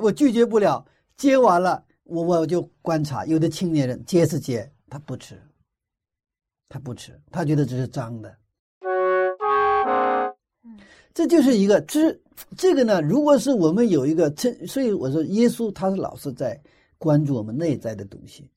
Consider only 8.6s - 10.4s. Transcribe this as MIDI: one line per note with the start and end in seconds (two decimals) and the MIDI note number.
8.85 9.29 66
8.85 9.29 73
9.41 9.81 68
9.41 9.81 79
9.41 9.81 85
9.84 10.24 58
9.84 10.24 60
9.84 10.24 62
9.84 10.24 68
9.84 10.24 72
9.84 10.24 78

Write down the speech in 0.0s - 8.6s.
我拒绝不了。接完了，我我就观察，有的青年人接是接，他不吃，他不吃，他觉得这是脏的。